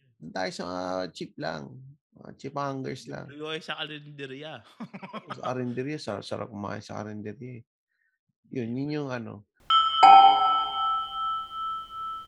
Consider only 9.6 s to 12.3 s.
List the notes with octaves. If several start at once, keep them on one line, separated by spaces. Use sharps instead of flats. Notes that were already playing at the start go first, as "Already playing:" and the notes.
E6 G7
G5 A5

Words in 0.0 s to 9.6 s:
Doon tayo sa mga cheap lang. Mga cheap hangers lang. Luloy sa kalendarya. sa karinderya, sarap, sarap kumain sa karinderya. eh. Yun, yun yung ano.